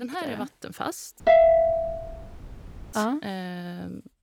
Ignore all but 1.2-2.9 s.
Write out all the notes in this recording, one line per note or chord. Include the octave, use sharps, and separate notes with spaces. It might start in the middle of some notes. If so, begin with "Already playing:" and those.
E5 F5